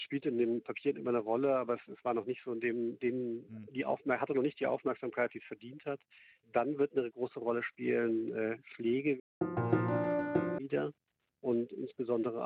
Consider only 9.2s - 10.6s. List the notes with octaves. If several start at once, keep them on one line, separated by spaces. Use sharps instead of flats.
F3
A#2
F3
D4
D4
D4
F3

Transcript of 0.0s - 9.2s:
spielte in den Papieren immer eine Rolle, aber es, es war noch nicht so in dem, dem mhm. die Aufmerksamkeit, hatte noch nicht die Aufmerksamkeit, die es verdient hat. Dann wird eine große Rolle spielen äh, Pflege